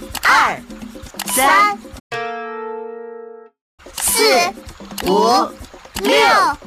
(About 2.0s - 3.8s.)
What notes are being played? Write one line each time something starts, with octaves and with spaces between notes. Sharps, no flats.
A#3 A4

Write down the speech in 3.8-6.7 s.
四、五、六、